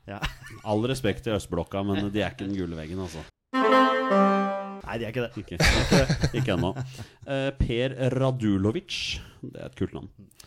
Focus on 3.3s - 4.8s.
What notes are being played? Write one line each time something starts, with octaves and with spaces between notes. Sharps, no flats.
C4
A3
C4
G3